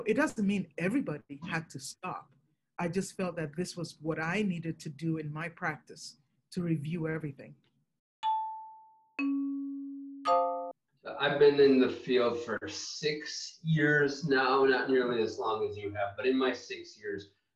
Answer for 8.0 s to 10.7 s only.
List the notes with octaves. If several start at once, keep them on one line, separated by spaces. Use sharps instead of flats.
A5
C#4
C5 F5 A5 D6 D#6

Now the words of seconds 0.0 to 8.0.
it doesn't mean everybody had to stop. I just felt that this was what I needed to do in my practice to review everything.